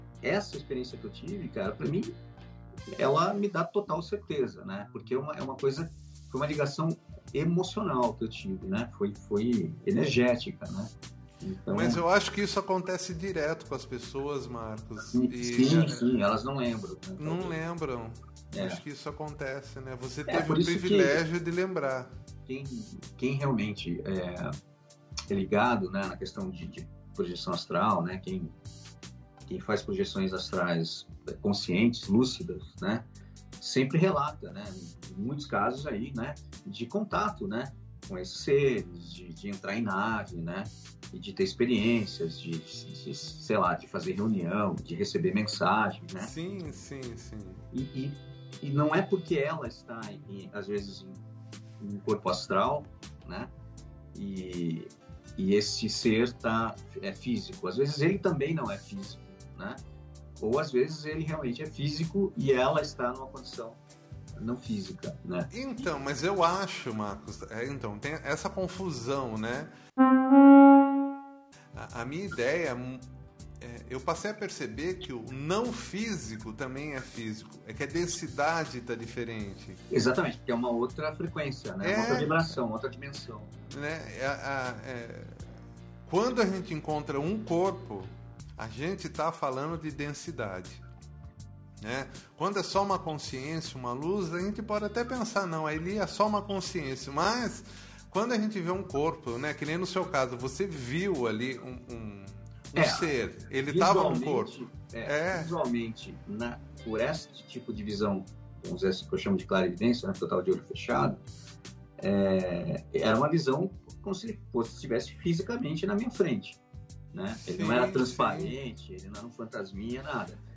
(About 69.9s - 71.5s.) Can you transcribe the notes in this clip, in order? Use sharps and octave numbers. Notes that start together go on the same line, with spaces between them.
C4
C#4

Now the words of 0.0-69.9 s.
essa experiência que eu tive, cara, para mim ela me dá total certeza, né? Porque é uma, é uma coisa, foi uma ligação emocional que eu tive, né? Foi, foi energética, né? Então, Mas eu acho que isso acontece direto com as pessoas, Marcos. Sim, e, sim, sim, elas não lembram. Né? Não lembram. É. Acho que isso acontece, né? Você é, teve o privilégio de lembrar. Quem, quem realmente é, é ligado né, na questão de, de projeção astral, né? Quem quem faz projeções astrais conscientes, lúcidas, né, sempre relata, né, em muitos casos aí, né, de contato, né, com esses seres, de, de entrar em nave, né, e de ter experiências, de, de, sei lá, de fazer reunião, de receber mensagem, né? Sim, sim, sim. E, e, e não é porque ela está, em, às vezes, em, em um corpo astral, né? E, e esse ser tá, é físico. Às vezes ele também não é físico né? Ou às vezes ele realmente é físico e ela está numa condição não física, né? Então, mas eu acho, Marcos, é, então tem essa confusão, né?